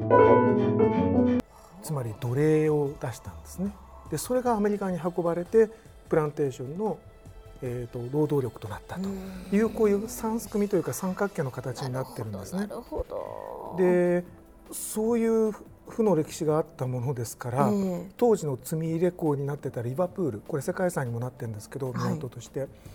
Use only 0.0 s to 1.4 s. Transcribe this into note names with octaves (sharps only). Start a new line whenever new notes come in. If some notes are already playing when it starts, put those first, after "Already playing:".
Already playing: A2
C#4 B4
A4
B2 B4
G#3
A2
A3 A4
F#2
B3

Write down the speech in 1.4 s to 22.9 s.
つまり奴隷を出したんですね。でそれがアメリカに運ばれてプランテーションの、えー、と労働力となったと。いうこういう三すくみというか三角形の形になってるんですね。なるほど。でそういう負の歴史があったものですから、えー、当時の積み入れ港になってたリバプールこれ世界遺産にもなってるんですけど港として、はい、